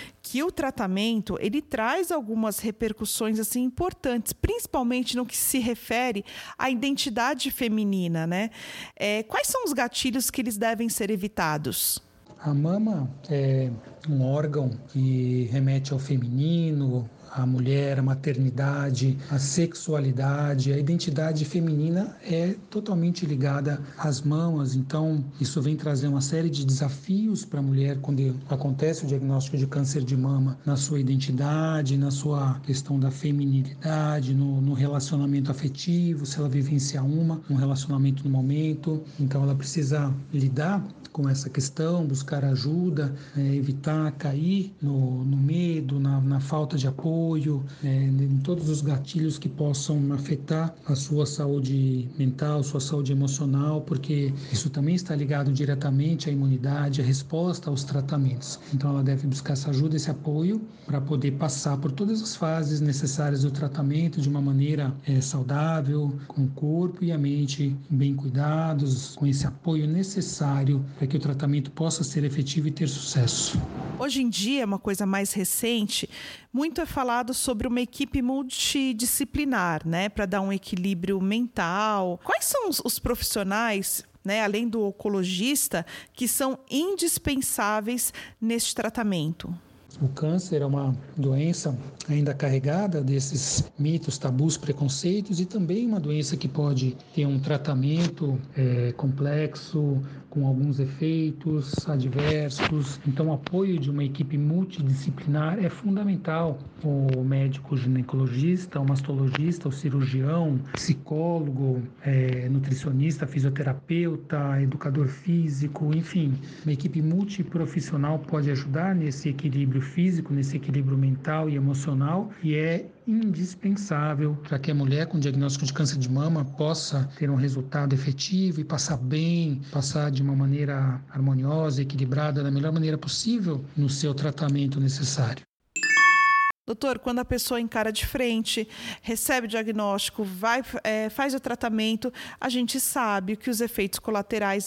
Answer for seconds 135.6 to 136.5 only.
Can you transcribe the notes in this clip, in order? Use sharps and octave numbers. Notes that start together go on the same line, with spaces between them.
E7
A6
C#7
C#6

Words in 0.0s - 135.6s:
que o tratamento ele traz algumas repercussões assim importantes, principalmente no que se refere à identidade feminina, né? É, quais são os gatilhos que eles devem ser evitados? A mama é um órgão que remete ao feminino, a mulher, a maternidade, a sexualidade, a identidade feminina é totalmente ligada às mamas. Então, isso vem trazer uma série de desafios para a mulher quando acontece o diagnóstico de câncer de mama na sua identidade, na sua questão da feminilidade, no, no relacionamento afetivo, se ela vivencia uma, um relacionamento no momento. Então, ela precisa lidar com essa questão, buscar ajuda, é, evitar cair no, no medo, na, na, falta de apoio, é, em todos os gatilhos que possam afetar a sua saúde mental, sua saúde emocional, porque isso também está ligado diretamente à imunidade, à resposta aos tratamentos. Então ela deve buscar essa ajuda, esse apoio para poder passar por todas as fases necessárias do tratamento de uma maneira é, saudável, com o corpo e a mente bem cuidados, com esse apoio necessário para para que o tratamento possa ser efetivo e ter sucesso. Hoje em dia, uma coisa mais recente, muito é falado sobre uma equipe multidisciplinar, né, para dar um equilíbrio mental. Quais são os, profissionais né, além do oncologista, que são indispensáveis neste tratamento? O câncer é uma doença ainda carregada desses mitos, tabus, preconceitos e também uma doença que pode ter um tratamento é, complexo, com alguns efeitos adversos. Então, o apoio de uma equipe multidisciplinar é fundamental. O médico ginecologista, o mastologista, o cirurgião, psicólogo, é, nutricionista, fisioterapeuta, educador físico, enfim, uma equipe multiprofissional pode ajudar nesse equilíbrio físico, nesse equilíbrio mental e emocional, e é indispensável para que a mulher com diagnóstico de câncer de mama possa ter um resultado efetivo e passar bem, passar de uma maneira harmoniosa, equilibrada, da melhor maneira possível no seu tratamento necessário.